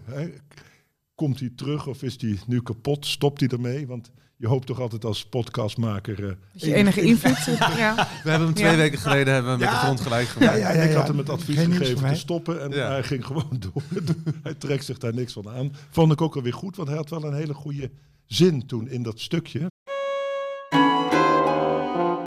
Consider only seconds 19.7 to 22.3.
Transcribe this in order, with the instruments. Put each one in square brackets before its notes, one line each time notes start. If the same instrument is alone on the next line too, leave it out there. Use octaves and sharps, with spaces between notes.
[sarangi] C#5
[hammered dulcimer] D3 B3 A4 [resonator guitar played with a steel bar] E3 C#4 D4 [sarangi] B5
[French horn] D#2 [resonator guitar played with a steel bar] D4 E4 B4 [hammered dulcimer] F#4 [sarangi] C5
[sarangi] B3 [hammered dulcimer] G4 [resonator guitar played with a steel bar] G#5
[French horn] F3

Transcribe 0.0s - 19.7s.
Hè? Komt hij terug of is hij nu kapot? Stopt hij ermee? Want je hoopt toch altijd als podcastmaker... eh, Dus je enige invloed. ja. We hebben hem twee Ja. weken geleden hebben we hem met de grond gelijk Ja, gemaakt. ja, ik had hem het advies Geen gegeven te stoppen en Ja. hij ging gewoon door. hij trekt zich daar niks van aan. Vond ik ook alweer goed, want hij had wel een hele goede zin toen in dat stukje.